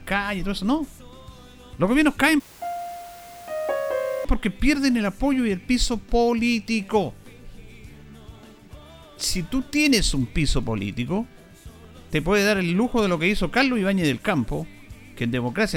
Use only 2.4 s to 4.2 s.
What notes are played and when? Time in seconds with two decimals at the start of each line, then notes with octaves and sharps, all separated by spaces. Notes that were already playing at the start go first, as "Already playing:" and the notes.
2.62 F5
3.48 D#5
3.69 C#5
3.90 C5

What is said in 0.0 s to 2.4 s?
calles y todo eso, no. Los gobiernos caen